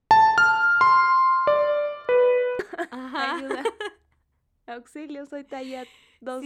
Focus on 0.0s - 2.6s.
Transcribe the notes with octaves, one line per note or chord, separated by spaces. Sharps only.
A5
F6
C6
D5
B4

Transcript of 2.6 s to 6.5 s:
Ajá. Ayuda. Auxilio, soy talla 12.